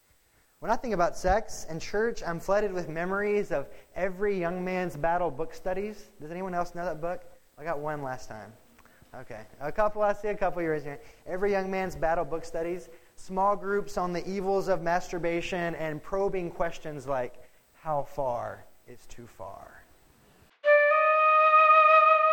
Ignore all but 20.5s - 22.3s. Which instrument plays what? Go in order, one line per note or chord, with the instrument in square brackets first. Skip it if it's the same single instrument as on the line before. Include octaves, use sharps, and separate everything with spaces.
[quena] D5
D#5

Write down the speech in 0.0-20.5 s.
When I think about sex and church, I'm flooded with memories of every young man's battle book studies. Does anyone else know that book? I got one last time. Okay. A couple, I see a couple years here. Every young man's battle book studies. Small groups on the evils of masturbation and probing questions like, how far is too far?